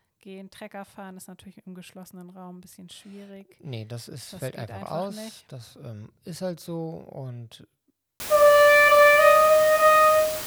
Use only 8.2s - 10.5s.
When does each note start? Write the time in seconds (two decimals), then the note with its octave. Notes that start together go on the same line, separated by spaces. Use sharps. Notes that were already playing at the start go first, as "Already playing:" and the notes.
8.32 D5
8.90 D5
9.19 D#5
9.49 D#5
9.78 D#5